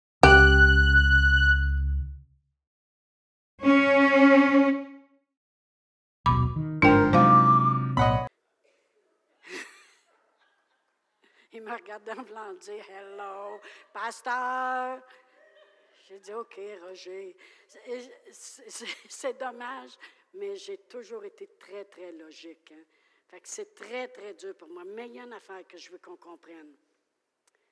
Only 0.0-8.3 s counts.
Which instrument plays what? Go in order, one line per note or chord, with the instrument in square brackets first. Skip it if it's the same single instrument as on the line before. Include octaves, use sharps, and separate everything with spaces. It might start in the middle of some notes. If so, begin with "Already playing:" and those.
[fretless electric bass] C#2 [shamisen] G4 [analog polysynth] F#6
[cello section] C#4
[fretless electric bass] D#1 B1 B2 [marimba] B5 D6
[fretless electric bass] D#3
[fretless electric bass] G1 G#2 [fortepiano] F3 C5 [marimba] D4 G5 [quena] A#4
[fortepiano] G#2 F3 [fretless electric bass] C3 F#3 [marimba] C5 F5 [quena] D6
[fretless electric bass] B1 A2 B3 [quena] C#5 [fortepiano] D#5 F#5 B5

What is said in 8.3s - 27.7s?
Il me regarde dans le dit Hello, pasteur. J'ai dit OK, Roger. C'est dommage, mais j'ai toujours été très, très logique. Hein. Fait que c'est très, très dur pour moi. Mais il y a une affaire que je veux qu'on comprenne.